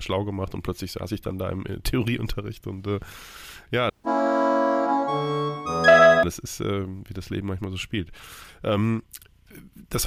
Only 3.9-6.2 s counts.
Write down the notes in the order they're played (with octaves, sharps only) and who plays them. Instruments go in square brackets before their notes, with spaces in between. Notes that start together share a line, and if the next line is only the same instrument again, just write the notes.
[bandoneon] A#3 C#4 E4
C#4
D3 C#6
E2 D#6
[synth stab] E5 G#6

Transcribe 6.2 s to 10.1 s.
das ist, äh, wie das Leben manchmal so spielt. Ähm, das